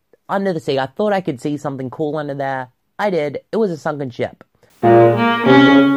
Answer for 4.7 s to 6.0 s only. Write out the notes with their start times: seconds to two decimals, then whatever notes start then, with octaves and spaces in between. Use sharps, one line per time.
4.83 A#2 G#3
5.15 A#3
5.46 C3 C#4
5.67 C#3